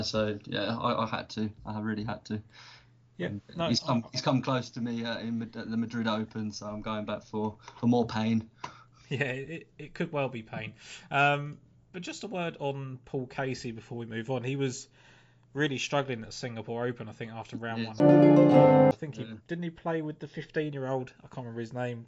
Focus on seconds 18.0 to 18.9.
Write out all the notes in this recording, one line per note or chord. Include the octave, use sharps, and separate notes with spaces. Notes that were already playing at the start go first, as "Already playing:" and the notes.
Already playing: D3 F3 G#3 D4
F4
G#4
C5
G2 D3 G#3 C4